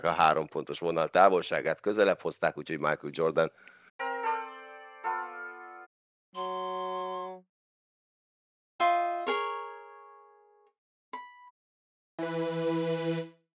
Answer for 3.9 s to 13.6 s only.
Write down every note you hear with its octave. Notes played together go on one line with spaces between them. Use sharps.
C4 A#4 A#5
A4 C5 D5
B3 F4 A4
F#3 C6
F4 D#5 E5 G5
G#4 A#4 C#5
B5
E3 B4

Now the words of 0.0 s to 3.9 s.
a három pontos vonal távolságát, közelebb hozták, úgyhogy Michael Jordan